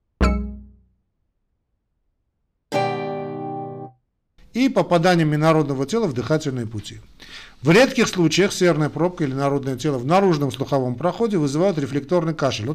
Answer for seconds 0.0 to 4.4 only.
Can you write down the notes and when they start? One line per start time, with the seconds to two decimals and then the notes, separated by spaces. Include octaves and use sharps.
0.21 B1 F#2 G#3 E6 C#7
2.72 G#2 B2 D#3 G4 D5 G5